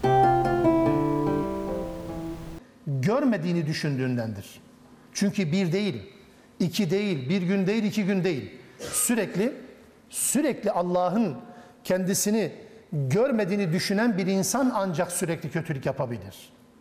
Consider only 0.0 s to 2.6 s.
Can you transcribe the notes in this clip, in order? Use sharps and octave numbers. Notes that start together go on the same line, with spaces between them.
C3 G4
F4
D2 F4
E4
D3
G3
F2
E3